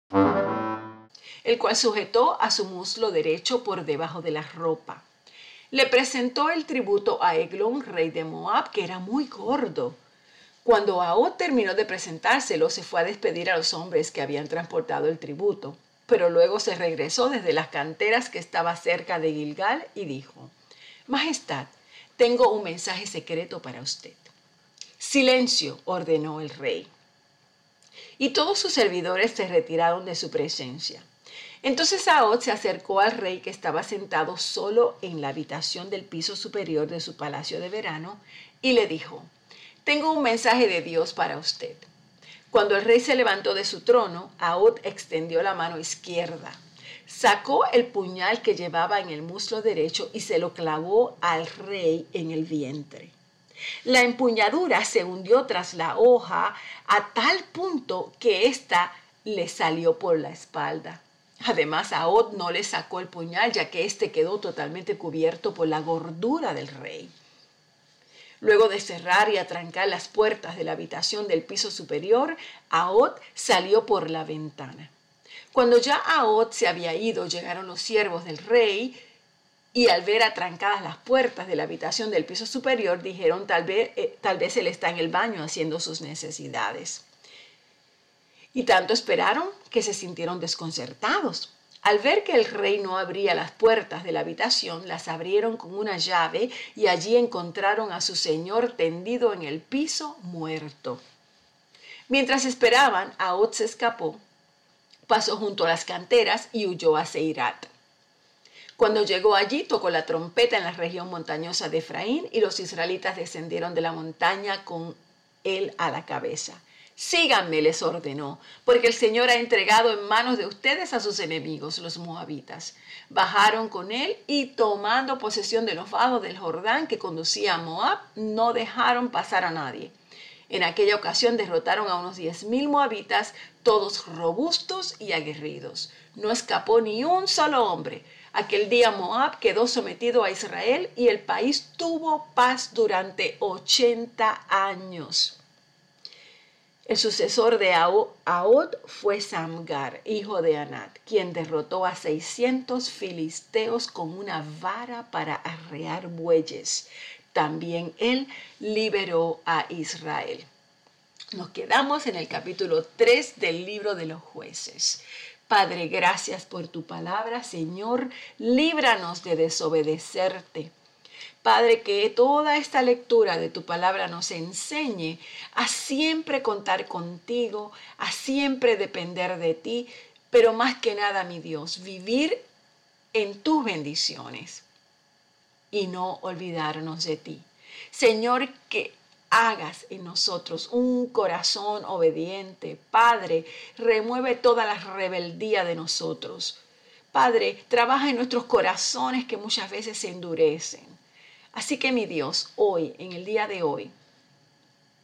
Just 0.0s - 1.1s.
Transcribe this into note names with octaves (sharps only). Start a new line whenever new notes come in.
G2
E2
G3
A2